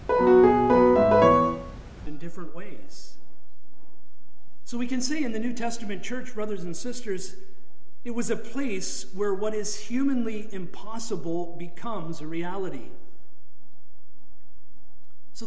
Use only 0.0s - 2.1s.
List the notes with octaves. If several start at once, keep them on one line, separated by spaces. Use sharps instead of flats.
B4
F#3 B3
F#4
B2 G#4
F#3 B3 B4
G#2 E5
B4
E3 B3 C#5